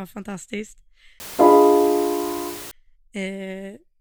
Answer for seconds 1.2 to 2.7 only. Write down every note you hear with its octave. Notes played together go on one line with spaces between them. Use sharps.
D4 F4 G#4 D#5 B5